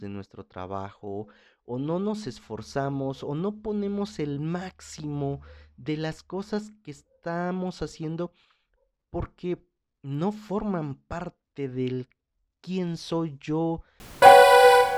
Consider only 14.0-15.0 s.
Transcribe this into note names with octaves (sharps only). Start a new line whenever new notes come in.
B4 C#5 F#5 G5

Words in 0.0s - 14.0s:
de nuestro trabajo o no nos esforzamos o no ponemos el máximo de las cosas que estamos haciendo porque no forman parte del quién soy yo,